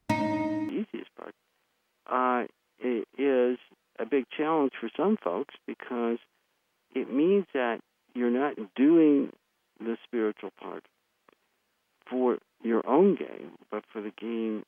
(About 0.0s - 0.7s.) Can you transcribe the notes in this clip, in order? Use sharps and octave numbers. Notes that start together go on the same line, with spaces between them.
D#4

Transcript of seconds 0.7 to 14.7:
easiest part. Uh, it is a big challenge for some folks because it means that you're not doing the spiritual part for your own gain, but for the gain